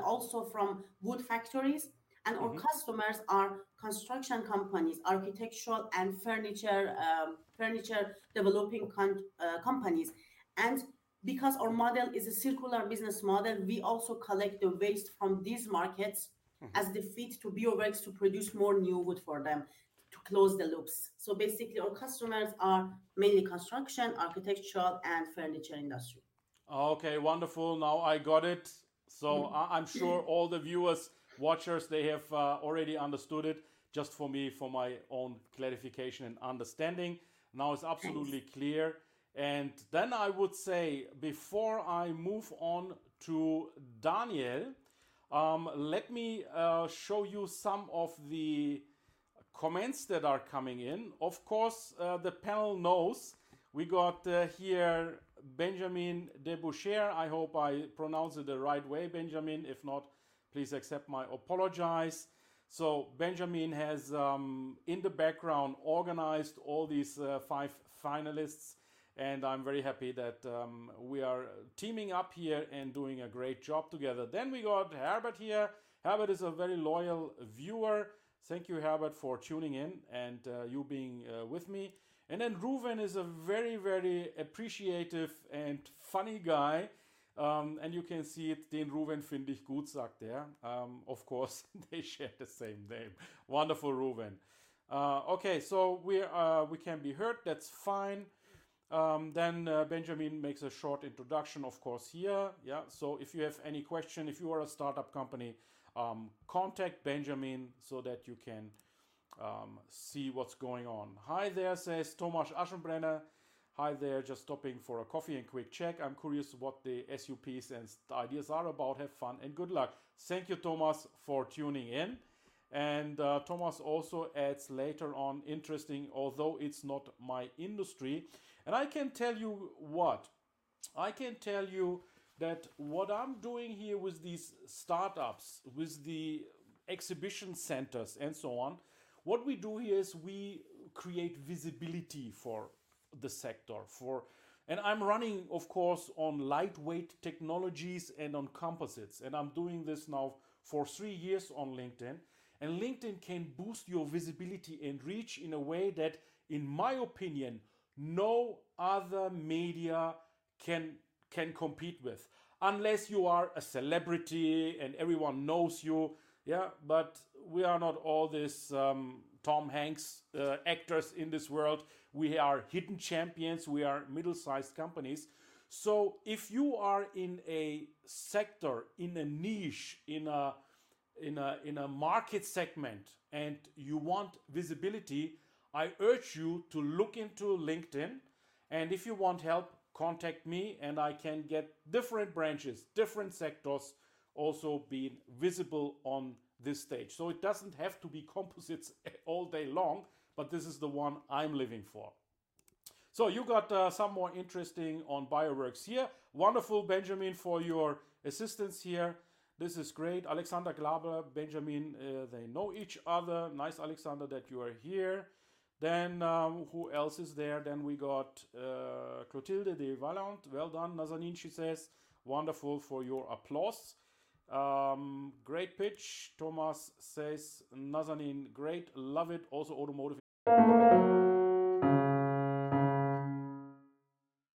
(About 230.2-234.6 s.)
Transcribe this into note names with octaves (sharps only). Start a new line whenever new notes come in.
A#3
A3
A#3
A#3
F#3
C#3
C#3